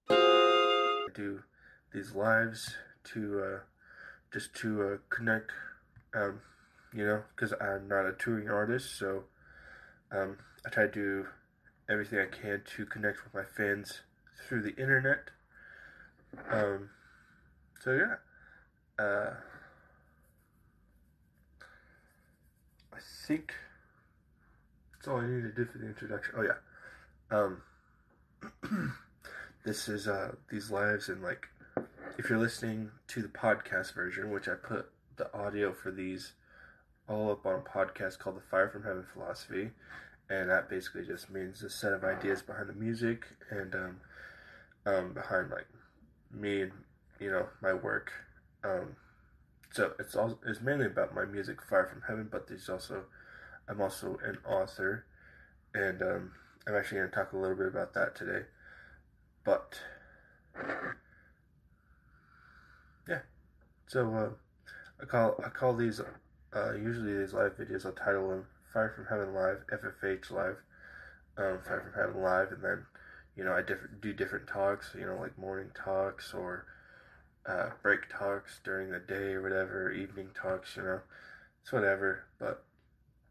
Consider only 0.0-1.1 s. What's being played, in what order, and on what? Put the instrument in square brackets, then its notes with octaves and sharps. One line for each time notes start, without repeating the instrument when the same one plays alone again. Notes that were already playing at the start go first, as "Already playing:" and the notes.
[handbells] F4 C5 [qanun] F#4 G#4 [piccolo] F5 [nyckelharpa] D#6